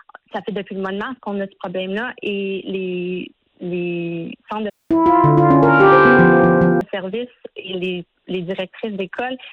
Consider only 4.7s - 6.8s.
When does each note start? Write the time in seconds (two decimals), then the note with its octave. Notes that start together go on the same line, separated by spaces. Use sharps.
4.91 E4
5.06 F4
5.24 D3
5.37 F4
5.50 C#4
5.63 A#4
5.80 G4
5.92 C5
6.05 B3
6.19 F3
6.43 F3
6.61 F3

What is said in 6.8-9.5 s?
de services et les, les directrices d'école